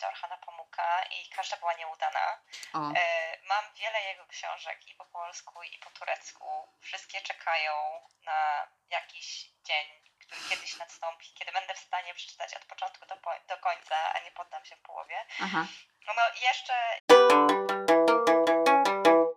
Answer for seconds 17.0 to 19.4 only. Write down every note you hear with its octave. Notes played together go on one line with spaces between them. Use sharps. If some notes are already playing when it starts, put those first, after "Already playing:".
B3 G4 B4
D3
G3
G3
E3
A#3
E3
E3
C#4
G3
E3